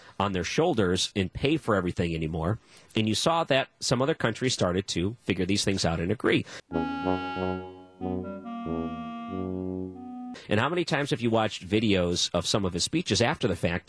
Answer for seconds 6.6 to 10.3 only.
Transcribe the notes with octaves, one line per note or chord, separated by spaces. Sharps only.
E2 C#4
F#2
F#2
F#2 B3
G3
A#3
E2
F#2
B3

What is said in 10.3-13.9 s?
And how many times have you watched videos of some of his speeches after the fact?